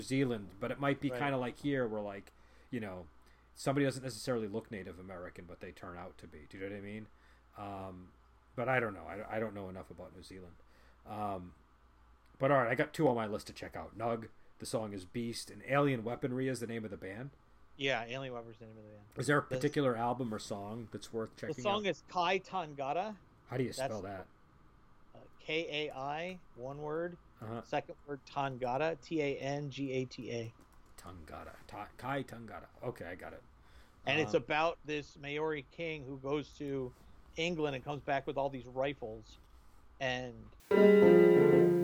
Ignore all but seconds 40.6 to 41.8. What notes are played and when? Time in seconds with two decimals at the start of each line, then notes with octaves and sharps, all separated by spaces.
40.71 G3
40.77 G#3
41.02 F3
41.36 D3
41.53 F3